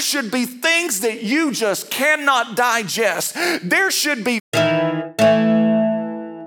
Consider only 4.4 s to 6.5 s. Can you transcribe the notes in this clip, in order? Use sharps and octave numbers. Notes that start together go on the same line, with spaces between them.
D#3 E3 E4
E3 A3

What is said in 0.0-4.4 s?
should be things that you just cannot digest. There should be